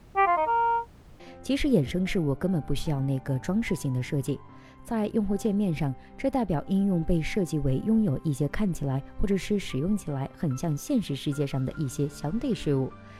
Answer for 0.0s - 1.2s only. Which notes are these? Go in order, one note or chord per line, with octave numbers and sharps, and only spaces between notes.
G4
F4
D#4
A#4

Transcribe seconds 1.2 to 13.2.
其实衍生事物根本不需要那个装饰性的设计。在用户界面上，这代表应用被设计为拥有一些看起来或者是使用起来很像现实世界上的一些相对事物。